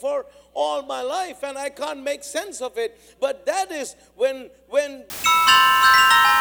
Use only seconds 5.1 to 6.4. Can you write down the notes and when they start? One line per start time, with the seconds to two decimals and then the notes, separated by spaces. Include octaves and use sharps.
5.24 B5 E6 C#7 E7
5.47 C6 E6 G6 A6 F7 F#7
5.82 C6 E6 G6 A6
5.94 B6 F7
6.10 A#5 E6 A#6 G7
6.25 G#5 A#5